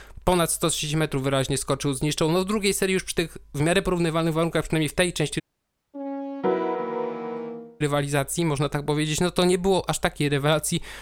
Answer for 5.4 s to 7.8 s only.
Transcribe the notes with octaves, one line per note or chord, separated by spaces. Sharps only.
C#4
F#3 B3 D#4 E4 A#4 B4
D#3 E3 A#3